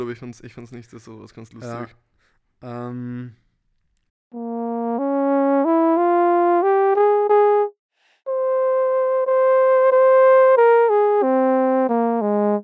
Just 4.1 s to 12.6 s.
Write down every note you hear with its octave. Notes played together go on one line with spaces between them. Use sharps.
A#3
C#4
E4
F4
G4
G#4
G#4
C5
C5
C5
A#4
G#4
C4
A#3
G#3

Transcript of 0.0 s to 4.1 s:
aber ich fand's, ich fand's nicht so was ganz lustig. Ähm,